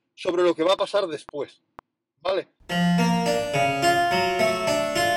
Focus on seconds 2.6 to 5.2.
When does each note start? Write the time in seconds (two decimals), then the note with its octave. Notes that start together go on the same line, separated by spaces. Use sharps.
2.70 F3
2.98 A#3
3.26 D4
3.54 C#3
3.83 F4
4.11 F#3
4.39 A3
4.67 D4
4.96 F4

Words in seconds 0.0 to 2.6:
sobre lo que va a pasar después. ¿Vale?